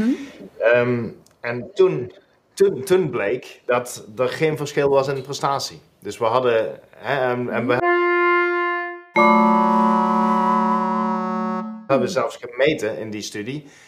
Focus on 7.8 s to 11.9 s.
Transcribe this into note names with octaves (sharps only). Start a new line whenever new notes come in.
F4
F#3 A3 F4 D5 B5 D6